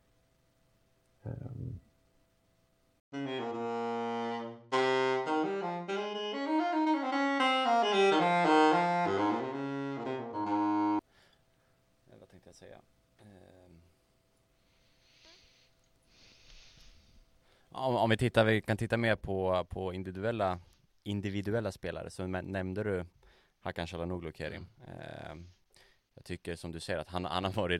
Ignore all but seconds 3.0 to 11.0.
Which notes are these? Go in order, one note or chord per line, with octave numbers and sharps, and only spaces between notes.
C#3
C3
A#2
A#2
C3
D#3
G3
F3
G3
G#3
G#3
C#4
D#4
F4
D#4
D#4
C#4
C4
C#4
C4
A#3
G#3
G3
D#3
F3
D#3
F3
G2
G#2
A#2
C3
C#3
A#2
C3
A#2
G#2
G#2